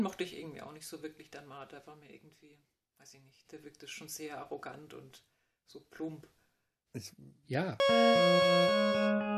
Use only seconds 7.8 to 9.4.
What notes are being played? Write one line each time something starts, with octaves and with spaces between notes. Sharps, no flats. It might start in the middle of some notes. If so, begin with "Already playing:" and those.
Already playing: C#5
A#3
F3
F3
G#3
G#3
G#4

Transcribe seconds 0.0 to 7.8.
mochte ich irgendwie auch nicht so wirklich, Damar. Der war mir irgendwie, weiß ich nicht, der wirkte schon sehr arrogant und so plump. Ich, ja.